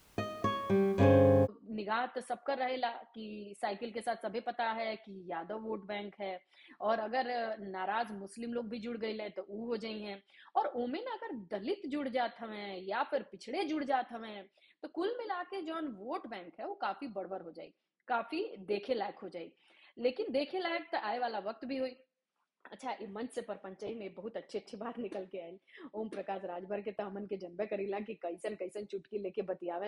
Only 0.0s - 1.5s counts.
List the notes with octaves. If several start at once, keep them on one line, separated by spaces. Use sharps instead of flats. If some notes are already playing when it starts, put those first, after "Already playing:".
D#5
C#5
G3
G2 D3 C#4 G#4 C5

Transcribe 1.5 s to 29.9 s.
निगाह तो सबका रहेला कि साइकिल के साथ सभी पता है कि यादव वोट बैंक है, और अगर नाराज़ मुस्लिम लोग भी जुड़ गए तो वो हो जाई हैं। और ओमे ना अगर दलित जुड़ जात हमें या फिर पिछड़े जुड़ जात हमें तो कुल मिला के जौन वोट बैंक है, वो काफ़ी बड़बड़ हो जाए काफ़ी देखे लायक हो जाए लेकिन देखे लायक तो आए वाला वक्त भी हुई। अच्छा ये मंच से परपंचई में बहुत अच्छी अच्छी बात निकल के आई। ओम प्रकाश राजभर के तो हमन के जनबे करीला कि कैसन कैसन चुटकी लेके बतियावे